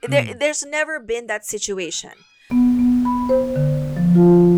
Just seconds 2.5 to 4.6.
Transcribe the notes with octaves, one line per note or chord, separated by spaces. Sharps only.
B3
B3
B5
C5
D3
F3
F4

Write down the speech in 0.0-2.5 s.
There, there's never been that situation,